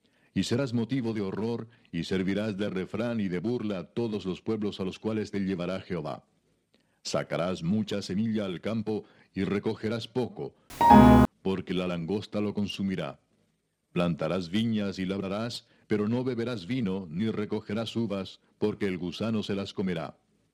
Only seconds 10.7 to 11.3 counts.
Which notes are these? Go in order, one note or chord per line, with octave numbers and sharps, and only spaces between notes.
A#5
C#2 B2 G#3 G#5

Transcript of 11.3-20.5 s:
porque la langosta lo consumirá. Plantarás viñas y labrarás, pero no beberás vino, ni recogerás uvas, porque el gusano se las comerá.